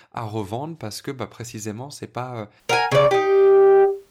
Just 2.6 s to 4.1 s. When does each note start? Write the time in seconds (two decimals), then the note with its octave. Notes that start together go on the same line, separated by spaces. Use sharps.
2.69 A#4 F#5 G#5
2.92 C#3 D5
3.11 D#4 G4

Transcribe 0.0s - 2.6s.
à revendre, parce que bah, précisément c'est pas euh,